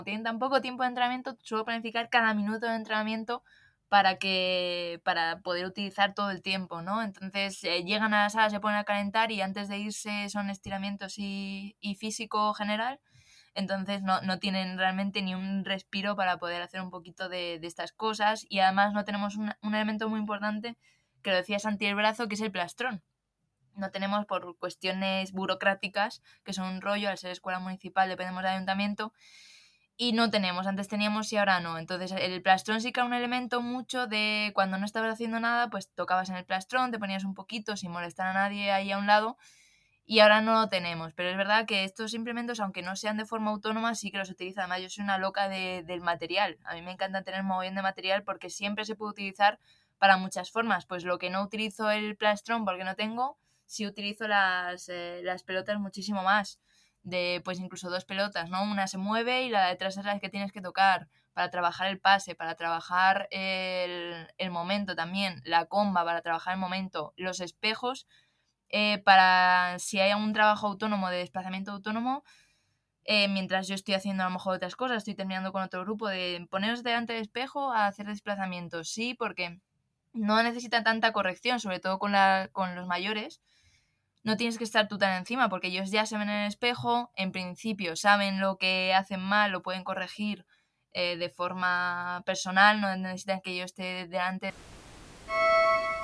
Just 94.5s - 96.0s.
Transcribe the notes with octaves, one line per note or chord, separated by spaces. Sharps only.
E5 C#6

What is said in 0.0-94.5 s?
tienen tan poco tiempo de entrenamiento, suelo planificar cada minuto de entrenamiento para que para poder utilizar todo el tiempo, ¿no? Entonces eh, llegan a la sala, se ponen a calentar y antes de irse son estiramientos y, y físico general entonces no, no, tienen realmente ni un respiro para poder hacer un poquito de, de estas cosas y además no tenemos un, un, elemento muy importante que lo decía Santi el brazo, que es el plastrón. No tenemos por cuestiones burocráticas, que son un rollo, al ser escuela municipal dependemos del ayuntamiento, y no tenemos, antes teníamos y ahora no. Entonces el plastrón sí que era un elemento mucho de cuando no estabas haciendo nada, pues tocabas en el plastrón, te ponías un poquito sin molestar a nadie ahí a un lado y ahora no lo tenemos. Pero es verdad que estos implementos, aunque no sean de forma autónoma, sí que los utiliza. Además, yo soy una loca del material. A mí me encanta tener mogollón de material porque siempre se puede utilizar para muchas formas. Pues lo que no utilizo el plastrón porque no tengo, sí utilizo las, eh, las pelotas muchísimo más. de pues incluso dos pelotas, ¿no? Una se mueve y la de detrás es la que tienes que tocar para trabajar el pase, para trabajar el, el momento también, la comba para trabajar el momento, los espejos eh, para si hay algún trabajo autónomo de desplazamiento autónomo, eh, mientras yo estoy haciendo a lo mejor otras cosas, estoy terminando con otro grupo, de poneros delante del espejo a hacer desplazamientos. Sí, porque no necesita tanta corrección, sobre todo con, la, con los mayores. No tienes que estar tú tan encima porque ellos ya se ven en el espejo, en principio saben lo que hacen mal, lo pueden corregir eh, de forma personal, no necesitan que yo esté delante